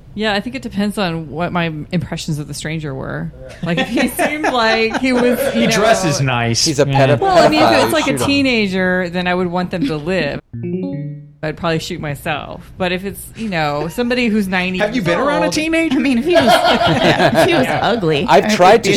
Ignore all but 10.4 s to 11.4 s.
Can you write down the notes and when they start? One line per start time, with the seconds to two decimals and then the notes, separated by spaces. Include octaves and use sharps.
10.54 A#2
10.63 F3
10.73 F#3
10.83 C#4
10.93 D3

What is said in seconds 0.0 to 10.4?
Yeah, I think it depends on what my impressions of the stranger were. Like if he seemed like he was, you He know, dresses nice. He's a Yeah. pedo- Well, I mean, if it's like shoot a 'em. teenager, then I would want them to live.